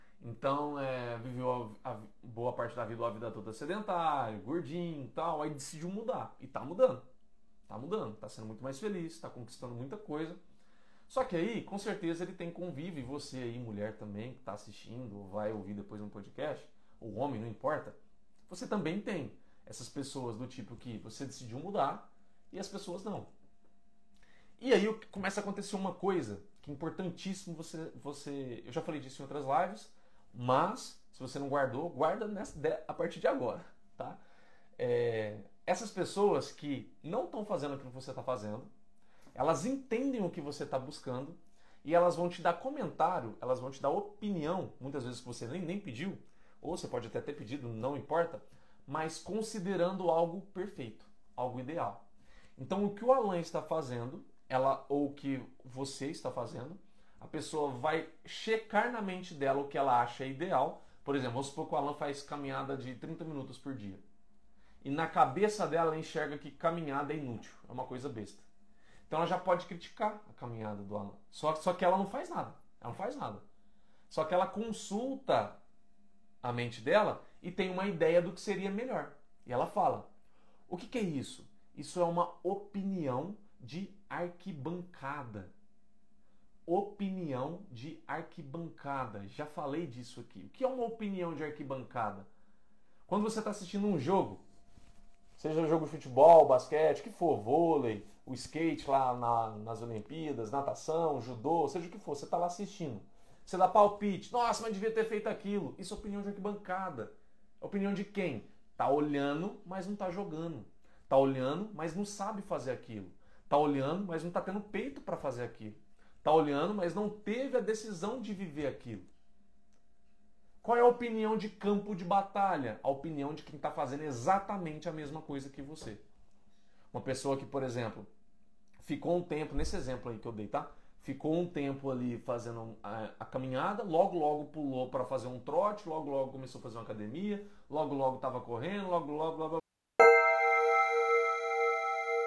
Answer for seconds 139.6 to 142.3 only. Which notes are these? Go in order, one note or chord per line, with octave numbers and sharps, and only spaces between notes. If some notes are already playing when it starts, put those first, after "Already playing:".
A#4 E5 G5 E6 C7